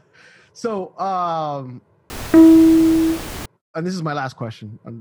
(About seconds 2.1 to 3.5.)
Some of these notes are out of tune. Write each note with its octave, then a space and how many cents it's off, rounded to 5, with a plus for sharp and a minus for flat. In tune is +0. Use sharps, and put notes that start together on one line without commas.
E4 -30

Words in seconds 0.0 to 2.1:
so, um,